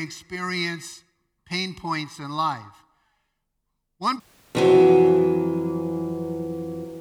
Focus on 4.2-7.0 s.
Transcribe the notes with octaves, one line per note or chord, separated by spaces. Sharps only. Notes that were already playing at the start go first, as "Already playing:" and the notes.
F2 E3 F#3